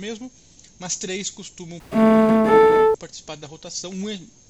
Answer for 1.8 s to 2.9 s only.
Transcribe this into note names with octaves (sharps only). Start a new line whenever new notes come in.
A3
A4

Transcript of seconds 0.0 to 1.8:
mesmo, mas três costumam